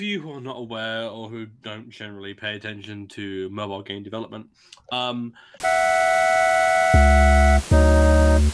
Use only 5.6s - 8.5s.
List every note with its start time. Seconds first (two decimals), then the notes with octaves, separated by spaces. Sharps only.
5.64 E5 F#5
6.94 C#2
7.71 D2 F#3 D#4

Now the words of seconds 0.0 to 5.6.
you who are not aware or who don't generally pay attention to mobile game development, um,